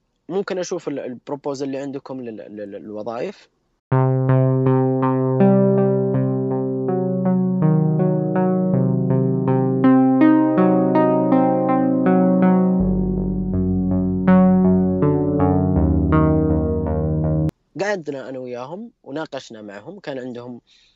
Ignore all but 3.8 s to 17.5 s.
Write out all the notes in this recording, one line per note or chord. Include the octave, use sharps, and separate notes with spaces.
C3
C3
C3
C3
G3
G3
C3
C3
F#3
F#3
D#3
F#3
F#3
C3
C3
C3
C4
D#4
F#3
D#4
C4
C4
F#3
F#3
G1
G1
F#2
F#2
F#3
F#2
D3
F#2
D#2
D#3
D#2
D#2
D#2